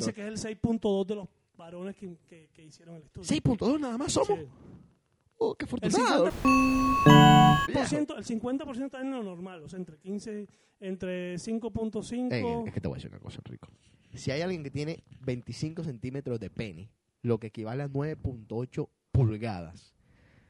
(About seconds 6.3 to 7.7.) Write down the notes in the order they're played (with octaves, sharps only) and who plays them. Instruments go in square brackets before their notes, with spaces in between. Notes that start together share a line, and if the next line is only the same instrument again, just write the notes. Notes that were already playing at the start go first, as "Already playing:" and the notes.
[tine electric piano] C4 [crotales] C#6 E7
[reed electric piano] D3 [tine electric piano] F3 A3 B5 [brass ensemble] F#5 [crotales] G#6 F#7 G7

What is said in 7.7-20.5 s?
50%, el 50% está en lo normal, o sea, entre 15, entre 5.5. Ey, es que te voy a decir una cosa, Rico. Si hay alguien que tiene 25 centímetros de pene, lo que equivale a 9.8 pulgadas,